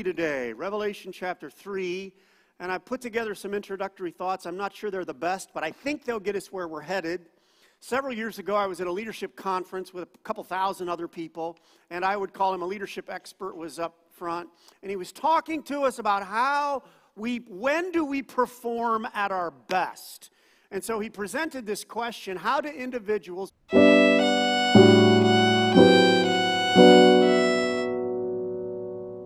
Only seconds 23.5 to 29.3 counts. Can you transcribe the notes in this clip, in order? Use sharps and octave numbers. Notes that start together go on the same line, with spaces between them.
G3 B3 D4 E5
F#5
A2 G3 D4 F#4
F#5
F#3 C4 E4 G4 B4 G5
F#5
F#3 B3 D4 F#4 B4
E5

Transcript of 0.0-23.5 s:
today. Revelation, chapter 3. And I put together some introductory thoughts. I'm not sure they're the best, but I think they'll get us where we're headed. Several years ago, I was at a leadership conference with a couple thousand other people, and I would call him a leadership expert, was up front, and he was talking to us about how we, when do we perform at our best? And so he presented this question how do individuals